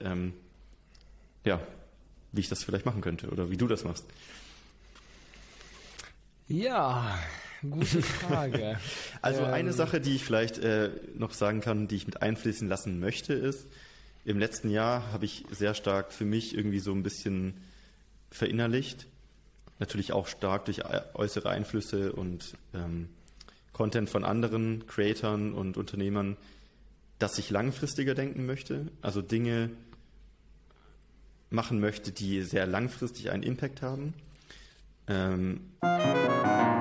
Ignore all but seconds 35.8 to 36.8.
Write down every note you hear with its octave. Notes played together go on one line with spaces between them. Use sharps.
F3 F5
D#5
C#3
B4
B2 C#5
G#2 F#5
A#2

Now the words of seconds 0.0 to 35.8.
Ähm, ja, wie ich das vielleicht machen könnte oder wie du das machst. Ja, gute Frage. also ähm, eine Sache, die ich vielleicht äh, noch sagen kann, die ich mit einfließen lassen möchte, ist, im letzten Jahr habe ich sehr stark für mich irgendwie so ein bisschen verinnerlicht. Natürlich auch stark durch äußere Einflüsse und ähm, Content von anderen Creatern und Unternehmern, dass ich langfristiger denken möchte, also Dinge machen möchte, die sehr langfristig einen Impact haben ähm,